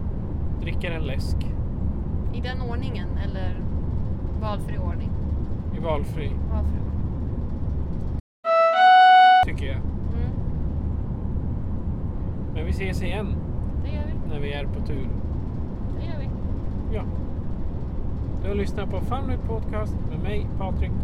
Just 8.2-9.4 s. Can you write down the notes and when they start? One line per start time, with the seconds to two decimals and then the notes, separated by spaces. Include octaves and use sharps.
8.46 E5
8.75 F#5